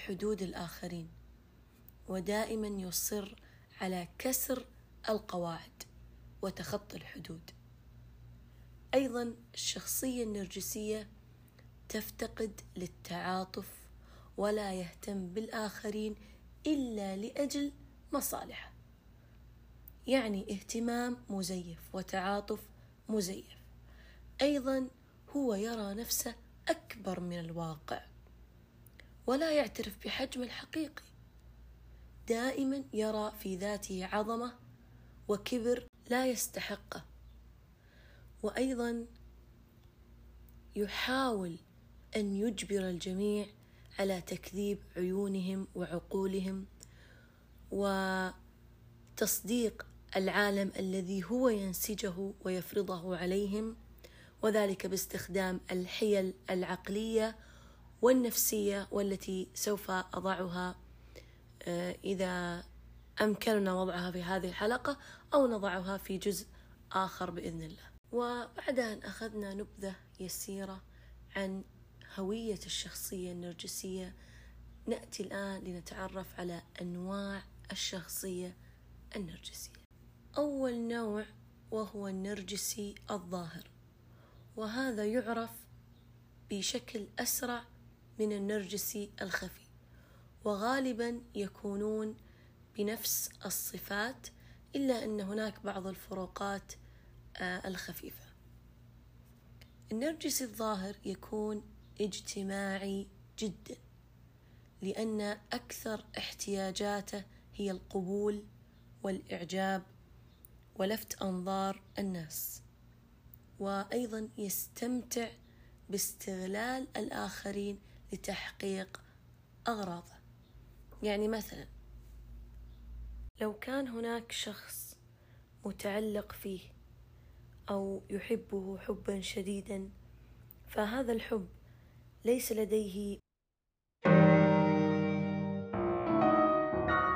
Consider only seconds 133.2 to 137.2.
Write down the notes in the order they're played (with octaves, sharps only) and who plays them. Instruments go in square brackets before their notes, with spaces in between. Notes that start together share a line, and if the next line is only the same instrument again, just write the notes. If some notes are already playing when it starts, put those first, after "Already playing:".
[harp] G2 [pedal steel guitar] D#3 [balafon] E3 [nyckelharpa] A#4
[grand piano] A#1
D3 A3 E4
D#4 F#4 D#5 F#5
D1
C#6 D#6 F6 F#6 A#6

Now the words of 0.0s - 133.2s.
حدود الآخرين ودائما يصر على كسر القواعد وتخطي الحدود. أيضا الشخصية النرجسية تفتقد للتعاطف ولا يهتم بالآخرين إلا لأجل مصالحه. يعني اهتمام مزيف وتعاطف مزيف. أيضا هو يرى نفسه أكبر من الواقع ولا يعترف بحجم الحقيقي. دائما يرى في ذاته عظمة وكبر لا يستحقه. وأيضا يحاول أن يجبر الجميع على تكذيب عيونهم وعقولهم وتصديق العالم الذي هو ينسجه ويفرضه عليهم. وذلك باستخدام الحيل العقلية والنفسية والتي سوف أضعها آه، إذا أمكننا وضعها في هذه الحلقة أو نضعها في جزء آخر بإذن الله. وبعد أن أخذنا نبذة يسيرة عن هوية الشخصية النرجسية نأتي الآن لنتعرف على أنواع الشخصية النرجسية. أول نوع وهو النرجسي الظاهر. وهذا يعرف بشكل أسرع من النرجسي الخفي. وغالبا يكونون بنفس الصفات إلا أن هناك بعض الفروقات آه، الخفيفة. النرجسي الظاهر يكون اجتماعي جدا لأن أكثر احتياجاته هي القبول والإعجاب ولفت أنظار الناس. وأيضا يستمتع باستغلال الآخرين لتحقيق أغراضه. يعني مثلا لو كان هناك شخص متعلق فيه أو يحبه حبا شديدا فهذا الحب ليس لديه